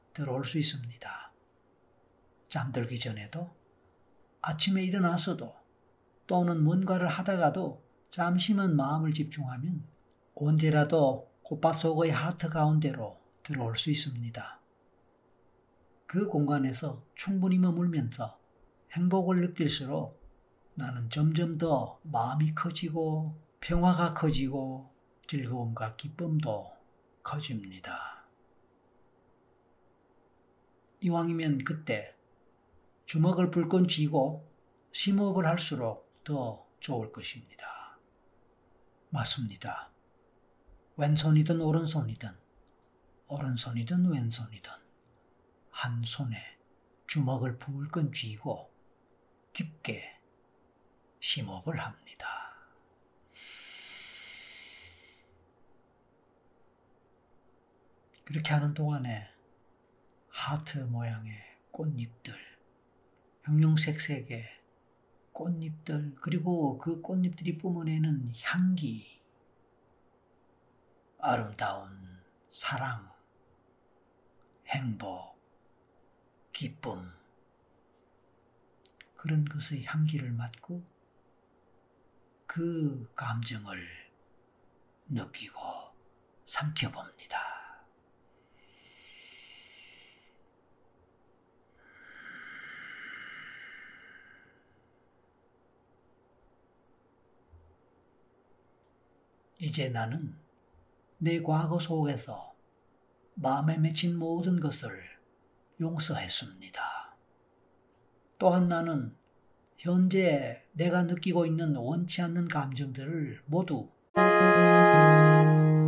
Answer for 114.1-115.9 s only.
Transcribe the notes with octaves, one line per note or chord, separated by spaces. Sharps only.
F#3 F4 G#4 D#5 G#5
F#3
F3
D#3